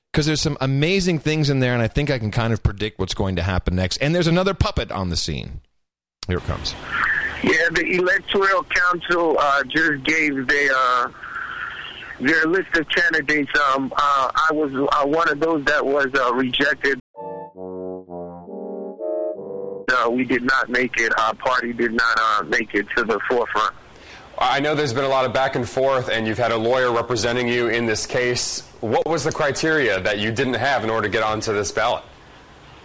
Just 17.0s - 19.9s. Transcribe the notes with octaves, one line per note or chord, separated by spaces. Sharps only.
F#2 E3 A#4 D5 A5
F#2
F2
G3 G#3 A#3 C#4 G4 G#4
E4 F4 A4 C#5 D#5
G#1 D2 G3 A#4 B4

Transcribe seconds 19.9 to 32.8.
Uh, we did not make it. Our party did not uh, make it to the forefront. I know there's been a lot of back and forth, and you've had a lawyer representing you in this case. What was the criteria that you didn't have in order to get onto this ballot?